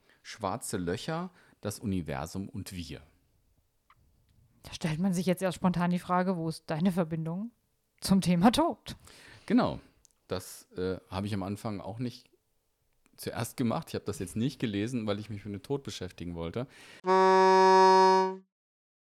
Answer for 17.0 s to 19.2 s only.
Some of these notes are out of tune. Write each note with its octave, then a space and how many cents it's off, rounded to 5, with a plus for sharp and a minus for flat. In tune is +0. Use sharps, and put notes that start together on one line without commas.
F#3 +35